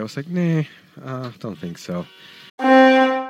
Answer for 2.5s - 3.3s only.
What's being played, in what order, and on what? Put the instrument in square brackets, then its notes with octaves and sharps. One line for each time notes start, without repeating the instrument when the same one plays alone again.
[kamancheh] C4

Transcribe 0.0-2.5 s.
I was like, nah, uh, don't think so.